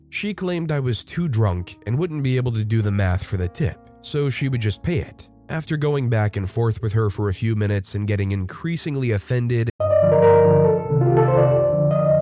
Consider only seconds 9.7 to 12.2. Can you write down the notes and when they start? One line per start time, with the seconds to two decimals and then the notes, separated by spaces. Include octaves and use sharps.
9.80 G2 D#5
9.91 D5
10.01 D3 F3
10.12 A#4
10.22 G2 A#4
10.43 D3 F3
10.64 C2 A4
10.85 C3 D#3
11.01 F4
11.07 C2 G4
11.17 A4
11.27 C3 D#3 C5
11.38 D5
11.48 F2
11.70 D3 F3
11.90 F2 D#5